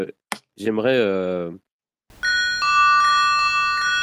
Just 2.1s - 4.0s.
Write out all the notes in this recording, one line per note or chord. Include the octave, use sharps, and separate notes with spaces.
F#6 A#6
D6
F#6 A#6
D6
F#6 A#6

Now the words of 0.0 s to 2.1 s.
j'aimerais